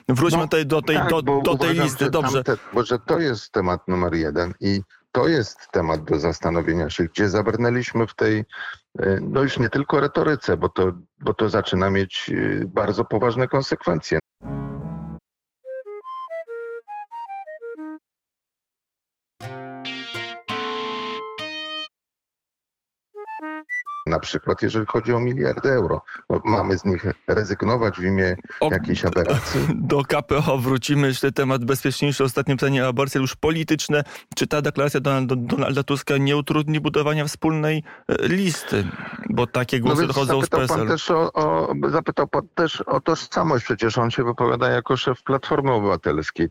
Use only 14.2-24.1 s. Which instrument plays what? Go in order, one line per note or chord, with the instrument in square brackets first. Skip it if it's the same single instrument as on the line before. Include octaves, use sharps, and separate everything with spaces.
[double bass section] A#1 C#3 G#3
D2 E3
[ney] C5
G#4
C6
E5
A#4
G#5
A#5
G5
D#5
A#4
D#4
[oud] C3 C4 F4
[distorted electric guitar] A#3
[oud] F4 A#4 E5
[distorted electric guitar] C#3 E3 [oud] A3 B3 C#4 [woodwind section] A4 C6
[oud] D#4 [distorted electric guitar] D#5
[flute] G#4
A5
D#4
B6
D6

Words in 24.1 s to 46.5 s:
Na przykład, jeżeli chodzi o miliardy euro. No, mamy z nich rezygnować w imię o, jakiejś aberracji. Do KPO wrócimy. Jeszcze temat bezpieczniejszy. Ostatnie pytanie o aborcję już polityczne. Czy ta deklaracja Donalda, Donalda Tuska nie utrudni budowania wspólnej e, listy? Bo takie głosy no dochodzą z PSL. Pan też o, o, zapytał pan też o tożsamość. Przecież on się wypowiada jako szef Platformy Obywatelskiej.